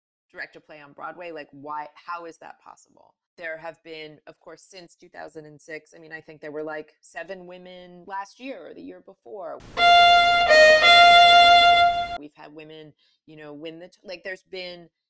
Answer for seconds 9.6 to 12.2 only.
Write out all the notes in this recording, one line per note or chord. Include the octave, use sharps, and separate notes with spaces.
F5
D#5
F5